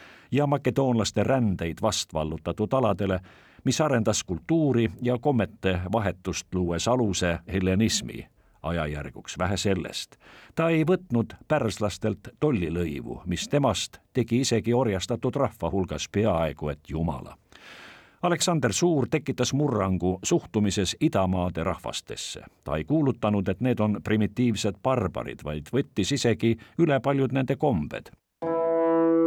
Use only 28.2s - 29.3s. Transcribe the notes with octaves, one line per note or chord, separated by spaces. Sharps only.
E3 E4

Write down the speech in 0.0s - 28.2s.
ja makedoonlaste rändeid vastvallutatud aladele, mis arendas kultuuri ja kommete vahetust, luues aluse helenismi ajajärguks, vähe sellest. ta ei võtnud pärslastelt tollilõivu, mis temast tegi isegi orjastatud rahva hulgas peaaegu et jumala Aleksander Suur tekitas murrangu suhtumises idamaade rahvastesse. ta ei kuulutanud, et need on primitiivsed barbarid, vaid võttis isegi üle paljud nende kombed,